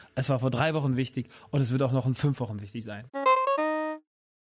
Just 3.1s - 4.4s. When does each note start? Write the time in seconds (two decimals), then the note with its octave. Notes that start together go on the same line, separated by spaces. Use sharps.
3.15 C#4
3.25 C5
3.36 C5
3.47 C#5
3.57 D#4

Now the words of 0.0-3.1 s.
es war vor drei Wochen wichtig und es wird auch noch in fünf Wochen wichtig sein.